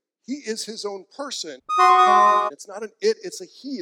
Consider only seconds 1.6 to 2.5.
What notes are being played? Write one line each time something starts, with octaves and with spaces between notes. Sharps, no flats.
D#6
F#4 C6
C#6
D#6
G#3 D6
D#6
G#3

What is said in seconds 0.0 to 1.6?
he is his own person.